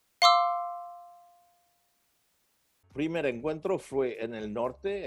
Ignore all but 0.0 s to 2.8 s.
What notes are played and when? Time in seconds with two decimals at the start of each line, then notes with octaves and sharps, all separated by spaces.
0.22 F5 C6 D6 E6